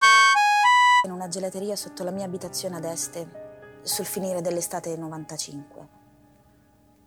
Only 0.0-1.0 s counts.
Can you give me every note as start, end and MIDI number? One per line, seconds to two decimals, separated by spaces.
0.02 0.33 85
0.02 0.33 91
0.35 0.63 80
0.64 0.99 83